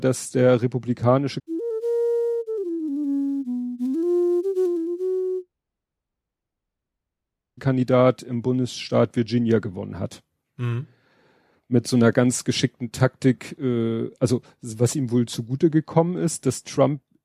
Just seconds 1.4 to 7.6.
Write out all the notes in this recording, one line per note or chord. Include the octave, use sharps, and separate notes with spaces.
E4
A#4
A4
A#4
A4
G4
F4
E4
D#4
C#4
D4
C#4
B3
B3
C4
E4
F4
G4
F#4
F4
E4
F4
F#4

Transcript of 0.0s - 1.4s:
dass der republikanische